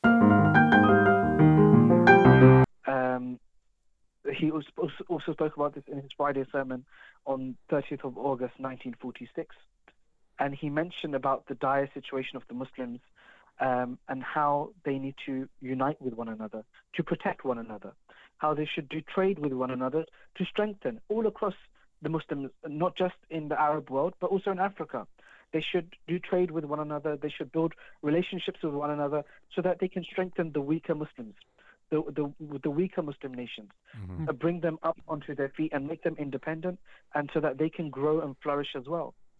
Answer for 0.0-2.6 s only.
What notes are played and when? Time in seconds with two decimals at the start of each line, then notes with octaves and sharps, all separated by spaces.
0.04 A#3 F5 F6
0.21 G#2
0.29 F5 F6
0.39 D#3
0.45 F6
0.54 A#3 G5 G6
0.72 G#2 G5 G6
0.83 D#6
0.88 G3 F5 F6
1.05 G3 F5 F6
1.23 D#2
1.39 D#3
1.57 G#3
1.73 A#2
1.90 F3
2.07 G3 G5 G6
2.25 C2
2.41 C3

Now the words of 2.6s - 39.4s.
um, he also spoke about this in his Friday sermon on 30th of August 1946, and he mentioned about the dire situation of the Muslims um, and how they need to unite with one another to protect one another, how they should do trade with one another to strengthen all across the Muslims, not just in the Arab world, but also in Africa. They should do trade with one another. They should build relationships with one another so that they can strengthen the weaker Muslims, the the, the weaker Muslim nations, uh, bring them up onto their feet and make them independent, and so that they can grow and flourish as well.